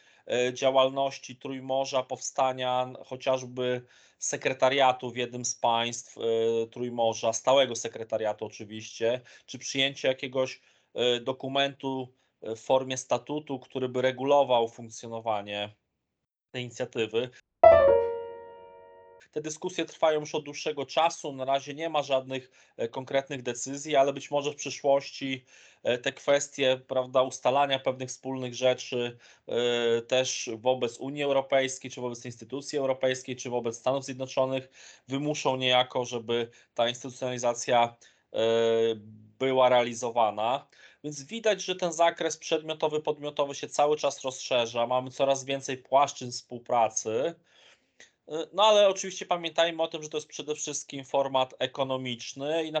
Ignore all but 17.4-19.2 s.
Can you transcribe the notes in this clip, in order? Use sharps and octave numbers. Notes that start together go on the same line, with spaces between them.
E5
D5
C#5
A#4